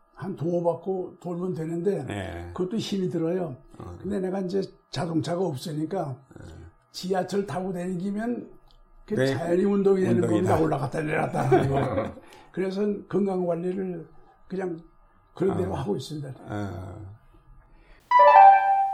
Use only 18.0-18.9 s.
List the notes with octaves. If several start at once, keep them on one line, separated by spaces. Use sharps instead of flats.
B5
D5
A5
G5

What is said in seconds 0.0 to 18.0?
한 도어 받고 돌면 되는데 네. 그것도 힘이 들어요. 근데 내가 이제 자동차가 없으니까 지하철 타고 다니면 그 네. 자연히 운동이 되는. 겁니다. 올라갔다 내려갔다 하는 거. 그래서 건강 관리를 그냥 그런 대로 하고 있습니다. 어,